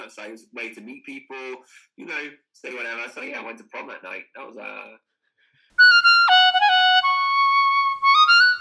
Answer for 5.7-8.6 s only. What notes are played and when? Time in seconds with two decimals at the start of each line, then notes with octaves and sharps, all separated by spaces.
5.78 F#6
5.91 F6
6.03 F6
6.28 F#5
6.54 F#5
6.61 G#5
6.69 F#5
7.03 C#6
8.02 C#6
8.15 D#6
8.27 F6
8.40 F#6